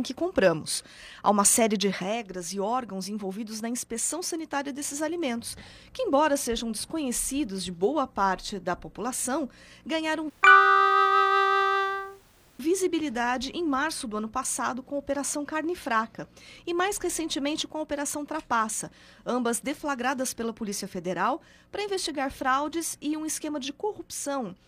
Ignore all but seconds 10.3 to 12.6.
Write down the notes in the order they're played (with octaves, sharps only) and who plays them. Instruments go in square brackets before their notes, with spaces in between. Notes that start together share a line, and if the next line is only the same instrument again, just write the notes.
[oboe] G4 [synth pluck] D6 F#6 [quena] D#6